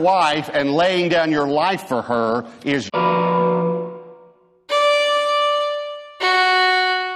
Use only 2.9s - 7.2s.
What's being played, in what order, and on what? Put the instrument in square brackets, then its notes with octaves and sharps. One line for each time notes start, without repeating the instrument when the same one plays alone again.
[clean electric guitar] F3 F#4 A#4 B4 D5
[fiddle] D5
F#4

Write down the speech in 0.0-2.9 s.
wife and laying down your life for her is